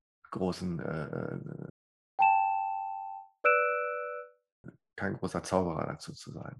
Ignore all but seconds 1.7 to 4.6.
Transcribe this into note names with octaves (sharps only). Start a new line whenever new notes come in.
G5 A5 E7
B4 D5 E6 F#6 D7 E7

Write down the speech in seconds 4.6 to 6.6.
kein großer Zauberer dazu zu sein.